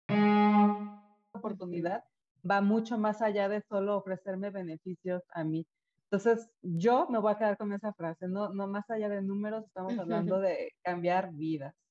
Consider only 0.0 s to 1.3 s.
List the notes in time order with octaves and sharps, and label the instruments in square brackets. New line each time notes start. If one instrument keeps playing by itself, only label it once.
[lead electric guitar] G#3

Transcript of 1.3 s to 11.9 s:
oportunidad va mucho más allá de solo ofrecerme beneficios a mí. Entonces, yo me voy a quedar con esa frase, no, no más allá de números, estamos hablando de cambiar vidas,